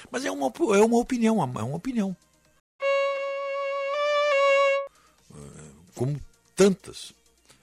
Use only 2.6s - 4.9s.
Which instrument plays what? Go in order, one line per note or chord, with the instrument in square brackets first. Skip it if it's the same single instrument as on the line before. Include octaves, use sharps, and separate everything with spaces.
[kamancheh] C#5
C#5
D5
C#5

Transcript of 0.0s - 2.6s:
Mas é uma, é uma opinião, é uma opinião.